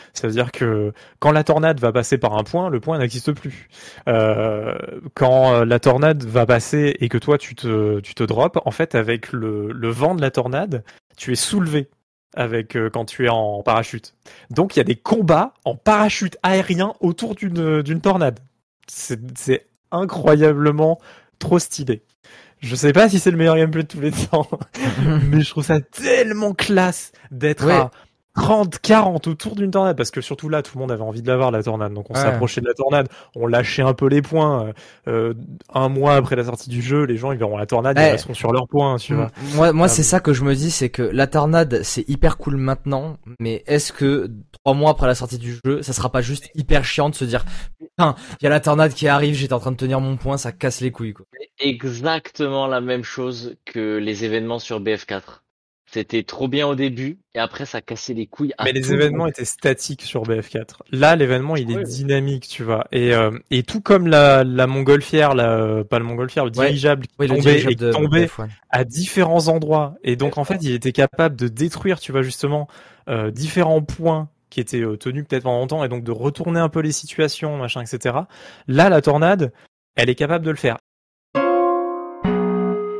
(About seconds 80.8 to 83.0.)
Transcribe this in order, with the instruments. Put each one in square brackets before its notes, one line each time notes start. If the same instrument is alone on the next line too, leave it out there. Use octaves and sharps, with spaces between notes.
[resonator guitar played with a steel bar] C#4 C5 C#5 [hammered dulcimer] D#4 F4 F5
[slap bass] F#3 B3 [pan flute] G#4